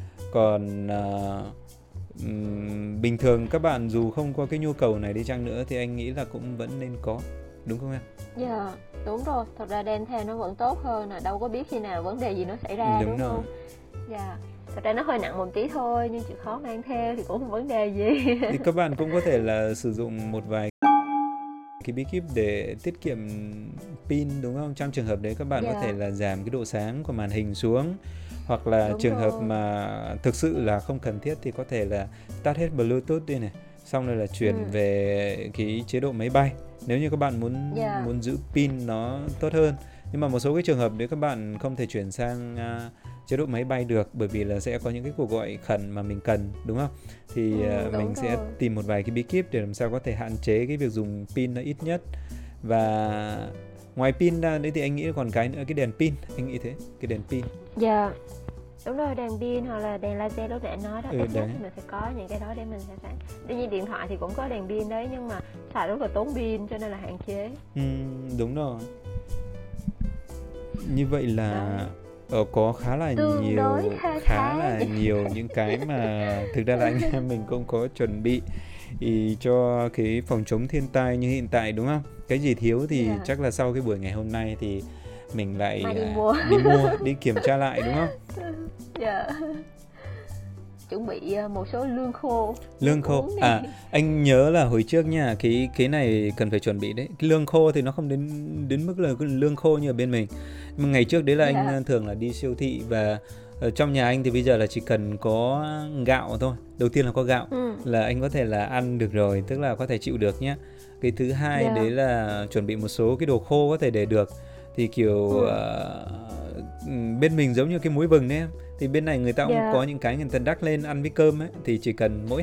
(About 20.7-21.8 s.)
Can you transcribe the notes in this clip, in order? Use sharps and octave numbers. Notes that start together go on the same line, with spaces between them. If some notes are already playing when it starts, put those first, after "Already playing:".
D4 G#5 D6